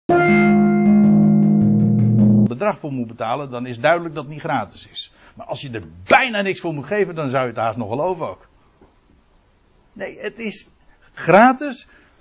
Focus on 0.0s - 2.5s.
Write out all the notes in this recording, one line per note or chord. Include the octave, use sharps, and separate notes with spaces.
D#3 F4 F5
G#3
G#3
G#3
G#3
D#3
D#3
G#3
A#2
F3
A#2
G#3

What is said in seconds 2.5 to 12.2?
bedrag voor moet betalen, dan is duidelijk dat het niet gratis is. Maar als je er bijna niks voor moet geven, dan zou je het haast nog geloven ook. Nee, het is gratis